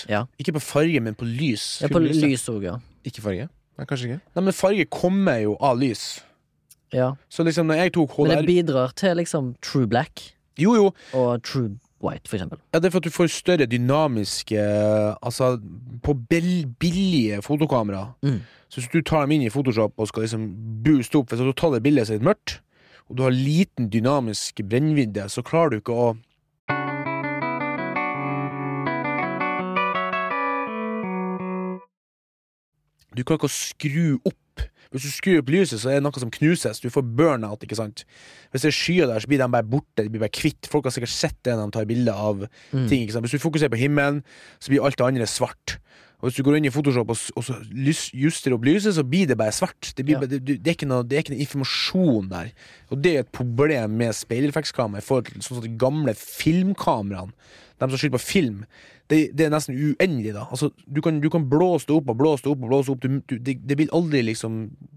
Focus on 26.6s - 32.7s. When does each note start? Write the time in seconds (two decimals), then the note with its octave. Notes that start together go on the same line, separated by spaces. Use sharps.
26.69 C#3 D4 F#4
26.87 D4
27.05 C#3 E4
27.24 D4
27.42 B3 E4
27.60 D4
27.78 F#3 E4
27.96 D4 F#4
28.14 C#3
28.51 C#3
28.87 B3 E4
29.04 D4
29.18 F#4
29.23 F#3 E4
29.40 D4 F#4
29.59 F#3
29.76 B4 D5
29.94 F#3 C#5 E5
30.13 C#5 E5
30.30 C#4 B4 D5
30.67 A3
31.03 F#3
31.40 F#3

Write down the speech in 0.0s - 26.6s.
Ja. Ikke på farge, men på lys. ja, på lys, lys òg, ja. Ikke farge? Nei, kanskje ikke. Nei, men farge kommer jo av lys. ja. Så liksom når jeg tok Men det bidrar til liksom True Black Jo, jo, og True White, for eksempel. ja, det er for at du får større dynamiske Altså, på billige fotokamera Mm. Så hvis du tar dem inn i Photoshop og skal liksom booste opp Hvis du tar det bildet som er litt mørkt, og du har liten dynamisk brennvidde, så klarer du ikke å